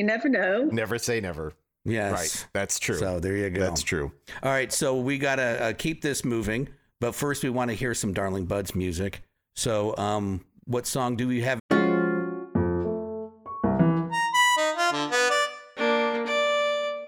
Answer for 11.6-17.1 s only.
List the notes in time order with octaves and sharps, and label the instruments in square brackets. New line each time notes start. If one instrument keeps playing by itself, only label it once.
[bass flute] F3 [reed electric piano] G#3 [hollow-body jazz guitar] C#4 F#4 [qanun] F4
[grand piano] F2
A3
C#6
C2
E3
[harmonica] A#5
B5
D#4
F4
D3
B3
D5
[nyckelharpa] A#3 D4
D5